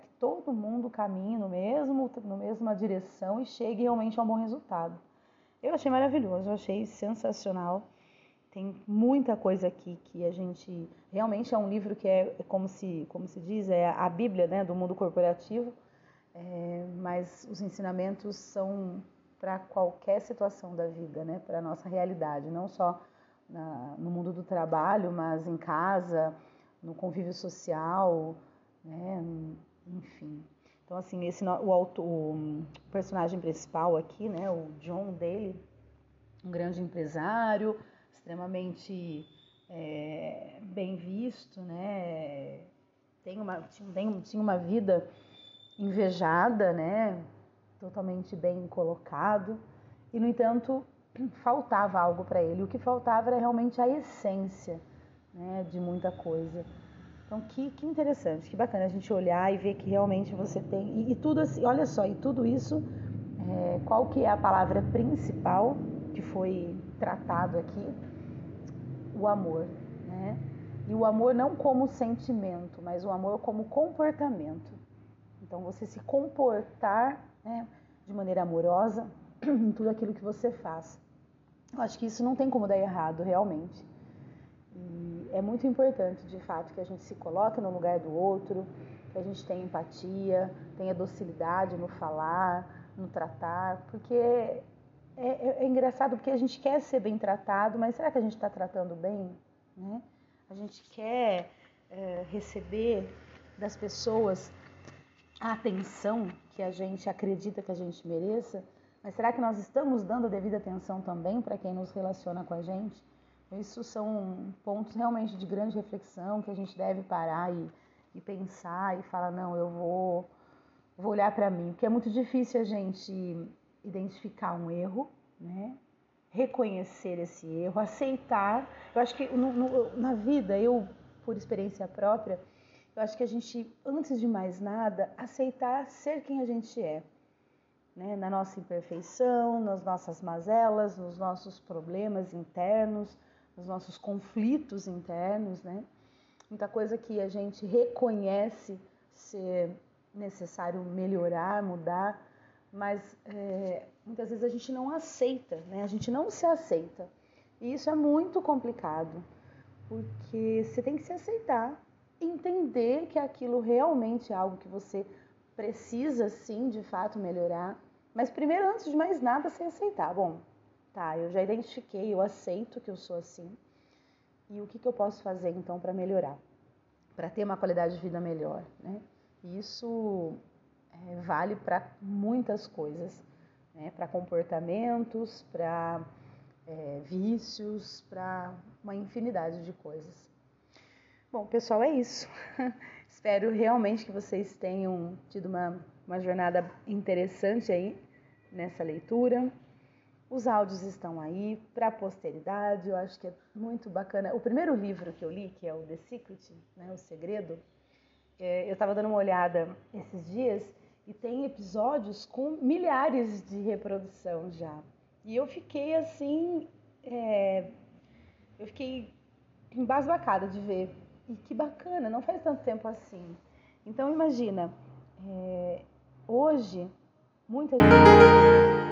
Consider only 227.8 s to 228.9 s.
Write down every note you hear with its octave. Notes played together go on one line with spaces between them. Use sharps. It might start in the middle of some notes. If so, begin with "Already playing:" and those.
Already playing: F2 D3 G#3
A#4
G#4
A#4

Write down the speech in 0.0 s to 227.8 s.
que todo mundo caminhe no mesmo, no mesma direção e chegue realmente a um bom resultado. Eu achei maravilhoso, eu achei sensacional. Tem muita coisa aqui que a gente realmente é um livro que é, é como se como se diz é a Bíblia né, do mundo corporativo, é, mas os ensinamentos são para qualquer situação da vida, né, para nossa realidade, não só na, no mundo do trabalho, mas em casa, no convívio social, né? enfim. Então, assim, esse, o, auto, o personagem principal aqui, né, o John dele, um grande empresário, extremamente é, bem visto, né, tem uma, tinha, tinha uma vida invejada, né, totalmente bem colocado, e, no entanto, faltava algo para ele. O que faltava era realmente a essência, né, de muita coisa. Então, que, que interessante, que bacana a gente olhar e ver que realmente você tem. E, e tudo assim, olha só, e tudo isso, é, qual que é a palavra principal que foi tratado aqui? O amor, né? E o amor não como sentimento, mas o amor como comportamento. Então, você se comportar né, de maneira amorosa em tudo aquilo que você faz. Eu acho que isso não tem como dar errado, realmente. E é muito importante, de fato, que a gente se coloque no lugar do outro, que a gente tenha empatia, tenha docilidade no falar, no tratar, porque é, é, é engraçado porque a gente quer ser bem tratado, mas será que a gente está tratando bem? Né? A gente quer é, receber das pessoas a atenção que a gente acredita que a gente mereça, mas será que nós estamos dando a devida atenção também para quem nos relaciona com a gente? Isso são pontos realmente de grande reflexão que a gente deve parar e, e pensar e falar: não, eu vou, vou olhar para mim, porque é muito difícil a gente identificar um erro, né? reconhecer esse erro, aceitar. Eu acho que no, no, na vida, eu, por experiência própria, eu acho que a gente, antes de mais nada, aceitar ser quem a gente é. Né? Na nossa imperfeição, nas nossas mazelas, nos nossos problemas internos, os nossos conflitos internos, né? Muita coisa que a gente reconhece ser necessário melhorar, mudar, mas é, muitas vezes a gente não aceita, né? A gente não se aceita. E isso é muito complicado, porque você tem que se aceitar, entender que aquilo realmente é algo que você precisa sim, de fato, melhorar. Mas primeiro, antes de mais nada, se aceitar. Bom, tá, eu já identifiquei, eu aceito que eu sou assim. E o que, que eu posso fazer então para melhorar? Para ter uma qualidade de vida melhor, né? Isso vale para muitas coisas, né? para comportamentos, para é, vícios, para uma infinidade de coisas. Bom, pessoal, é isso. Espero realmente que vocês tenham tido uma, uma jornada interessante aí nessa leitura. Os áudios estão aí para a posteridade, eu acho que é muito bacana. O primeiro livro que eu li, que é o The Secret, né, O Segredo, é, eu estava dando uma olhada esses dias e tem episódios com milhares de reprodução já. E eu fiquei assim, é, eu fiquei embasbacada de ver. E que bacana, não faz tanto tempo assim. Então imagina, é, hoje muita